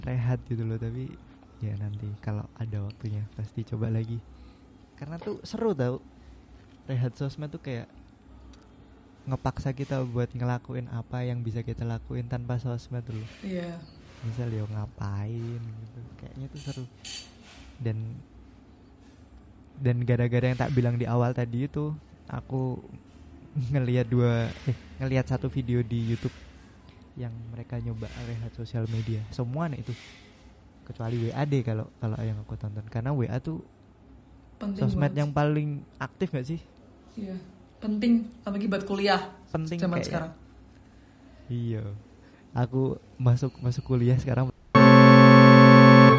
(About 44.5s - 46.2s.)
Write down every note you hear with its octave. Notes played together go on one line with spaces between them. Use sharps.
C3 A3 C#5 C#6